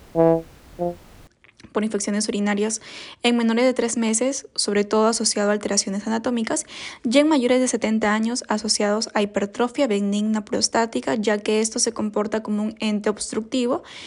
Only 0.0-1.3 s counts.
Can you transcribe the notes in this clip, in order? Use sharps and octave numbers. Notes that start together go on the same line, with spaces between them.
E3
F3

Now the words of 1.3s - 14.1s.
por infecciones urinarias en menores de 3 meses, sobre todo asociado a alteraciones anatómicas, y en mayores de 70 años asociados a hipertrofia benigna prostática, ya que esto se comporta como un ente obstructivo